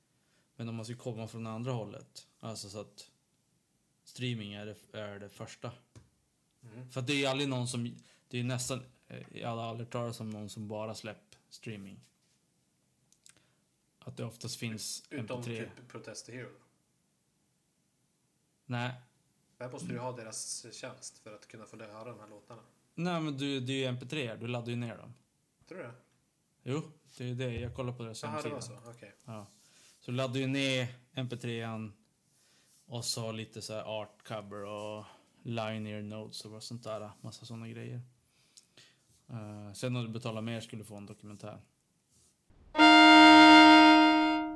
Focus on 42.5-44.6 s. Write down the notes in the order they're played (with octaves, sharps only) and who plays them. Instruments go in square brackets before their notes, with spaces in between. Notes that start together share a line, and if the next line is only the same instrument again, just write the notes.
[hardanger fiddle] D#4 F5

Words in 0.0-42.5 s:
Men om man ska komma från andra hållet, alltså så att streaming är det, är det första. Mm. För det är ju aldrig någon som, det är nästan, eh, jag har aldrig talat om någon som bara släpper streaming. Att det oftast finns Utom MP3. typ Protest Hero. Nej, Där måste du ha deras tjänst för att kunna få höra de här låtarna. Nej, men du, det är ju MP3, du laddar ju ner dem. Tror du det? Jo, det är det. Jag kollar på deras Jaha, det hemsida. var så. Okej. Ja. Så du laddar ju ner MP3an och så lite så här art cover och linear notes och sånt där. Massa såna grejer. Eh, sen om du betalar mer skulle du få en dokumentär.